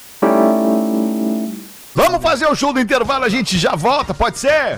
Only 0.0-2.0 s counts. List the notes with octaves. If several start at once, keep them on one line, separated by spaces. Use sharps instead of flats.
G3 A3 C#4 D#4 E4 G4